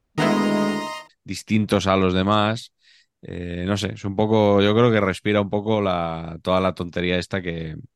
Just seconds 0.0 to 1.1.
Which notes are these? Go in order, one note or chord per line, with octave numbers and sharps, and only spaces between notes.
D2 D#3 G#3 B3 E4 D#5 A#5 C6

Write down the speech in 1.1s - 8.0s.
distintos a los demás. Eh, no sé, es un poco, yo creo que respira un poco la, toda la tontería esta que,